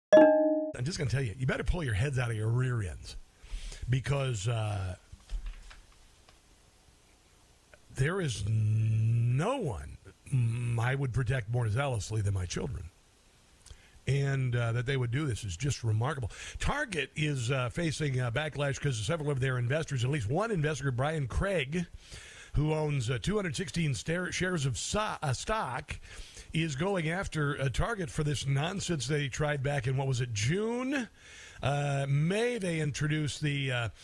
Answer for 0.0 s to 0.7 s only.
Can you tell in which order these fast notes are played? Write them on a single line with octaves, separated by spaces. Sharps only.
D#5 D#4 D4